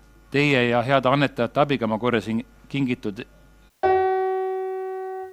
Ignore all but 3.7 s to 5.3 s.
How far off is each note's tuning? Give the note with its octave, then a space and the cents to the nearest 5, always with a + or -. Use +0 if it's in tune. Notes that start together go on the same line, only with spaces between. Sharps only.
F#4 +35